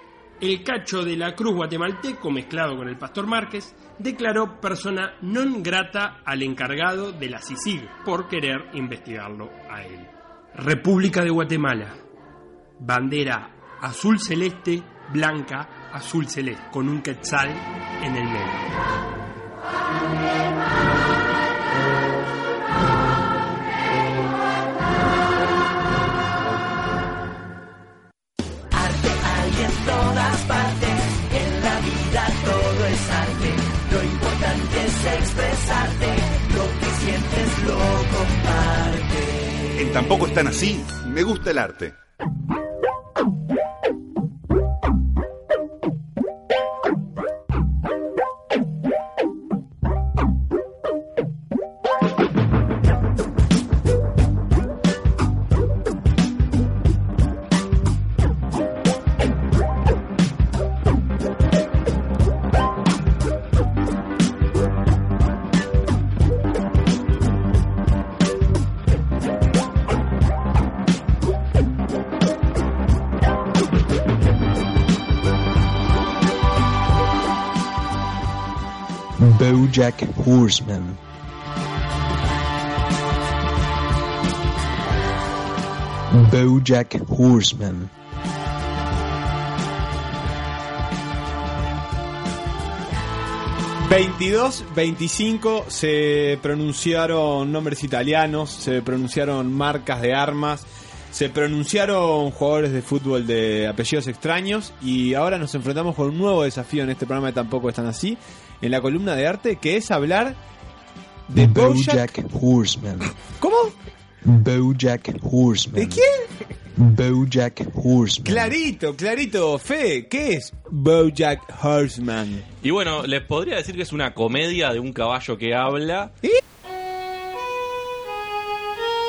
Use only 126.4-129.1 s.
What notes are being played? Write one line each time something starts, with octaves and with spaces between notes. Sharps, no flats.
F#4
B4
G#4
A#4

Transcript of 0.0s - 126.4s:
el cacho de la Cruz guatemalteco mezclado con el pastor Márquez, declaró persona non grata al encargado de la CICIG por querer investigarlo a él. República de Guatemala. Bandera azul celeste, blanca, azul celeste, con un quetzal en el medio. Todas partes, importante es expresarte, lo que sientes lo comparte. En Tampoco están así. Me gusta el arte. BoJack Horseman. BoJack Horseman. ...22, 25 se pronunciaron nombres italianos, se pronunciaron marcas de armas, se pronunciaron jugadores de fútbol de apellidos extraños y ahora nos enfrentamos con un nuevo desafío en este programa de Tampoco Están Así, en la columna de arte, que es hablar de Bojack... BoJack Horseman. ¿Cómo? BoJack Horseman. ¿De quién? BoJack Horseman. Clarito, clarito. Fe, ¿qué es BoJack Horseman? Y bueno, les podría decir que es una comedia de un caballo que habla